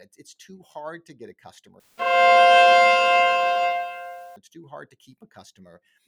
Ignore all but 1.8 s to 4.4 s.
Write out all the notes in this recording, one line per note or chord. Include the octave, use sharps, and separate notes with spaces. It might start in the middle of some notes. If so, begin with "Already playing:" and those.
C5 F5